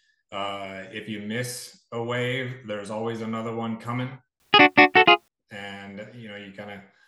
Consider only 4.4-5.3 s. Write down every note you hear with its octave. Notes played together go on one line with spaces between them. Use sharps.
G#4
D4 F#4
D4 F#4
F#4 A4
F4 G#4